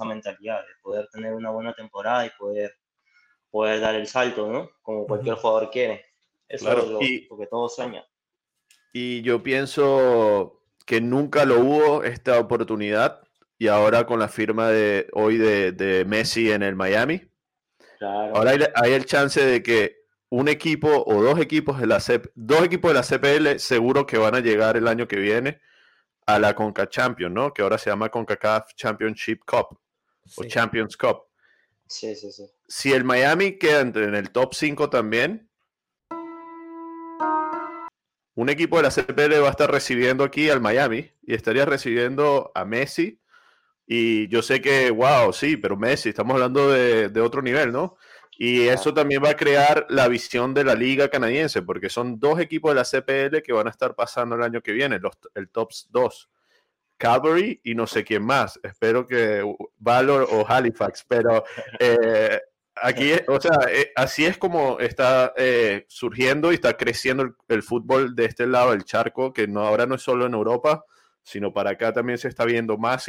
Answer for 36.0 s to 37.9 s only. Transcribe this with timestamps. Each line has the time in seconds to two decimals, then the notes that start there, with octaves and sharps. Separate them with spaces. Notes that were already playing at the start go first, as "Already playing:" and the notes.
36.11 E4
37.20 D#4 F4
37.53 E4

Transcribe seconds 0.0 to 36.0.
mentalidad de poder tener una buena temporada y poder, poder dar el salto, ¿no? Como cualquier jugador quiere. Eso es lo, que todos sueñan. Y yo pienso que nunca lo hubo esta oportunidad y ahora con la firma de hoy de, de Messi en el Miami, claro. ahora hay, hay, el chance de que un equipo o dos equipos de la dos equipos de la CPL seguro que van a llegar el año que viene a la Conca Champions, ¿no? Que ahora se llama CONCACAF Championship Cup o Champions Cup. Sí, sí, sí. Si el Miami queda en el top 5 también,